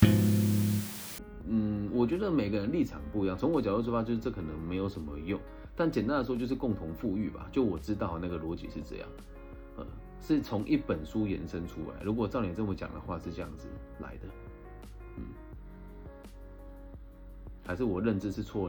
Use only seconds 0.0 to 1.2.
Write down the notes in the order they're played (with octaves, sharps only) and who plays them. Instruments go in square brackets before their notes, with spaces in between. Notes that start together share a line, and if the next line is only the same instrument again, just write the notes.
[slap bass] G#2 B2 F3